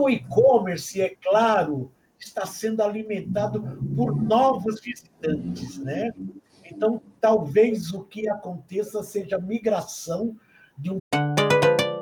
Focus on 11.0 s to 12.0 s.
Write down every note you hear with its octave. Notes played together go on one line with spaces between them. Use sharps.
D3 F#5
G#3 D5
B4
F3 B4
D5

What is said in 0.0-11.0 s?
o e-commerce, é claro, está sendo alimentado por novos visitantes, né? Então, talvez o que aconteça seja a migração de um